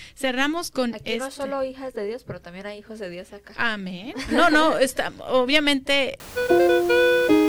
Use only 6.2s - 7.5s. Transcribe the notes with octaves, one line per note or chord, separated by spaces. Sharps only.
B4
F4 B4
C5
B4
B4
D#4 G#4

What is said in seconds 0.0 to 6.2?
Cerramos con Aquí no este. solo hijas de Dios, pero también hay hijos de Dios acá. Amén. No, no, está, obviamente